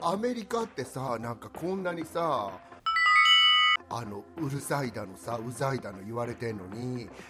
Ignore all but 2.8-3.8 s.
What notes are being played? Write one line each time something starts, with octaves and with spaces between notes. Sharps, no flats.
E6
B6
D#6
C#7
F#7